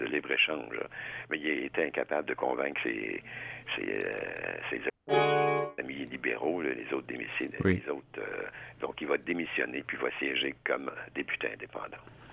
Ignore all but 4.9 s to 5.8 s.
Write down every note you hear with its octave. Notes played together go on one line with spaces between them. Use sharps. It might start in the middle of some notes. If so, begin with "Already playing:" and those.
D3 G#3 F#4 G#4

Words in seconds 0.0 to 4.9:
libre-échange. Mais il était incapable de convaincre ses, euh,